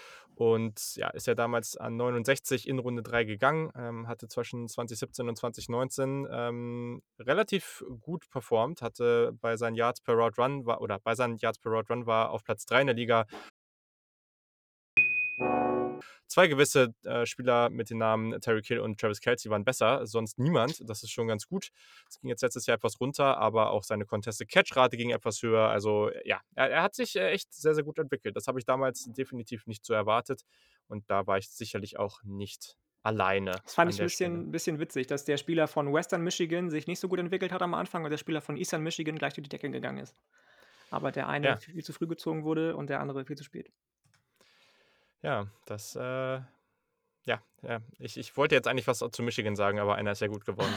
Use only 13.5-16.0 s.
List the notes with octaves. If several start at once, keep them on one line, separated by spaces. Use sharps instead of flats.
D#7
D2 B2 F#4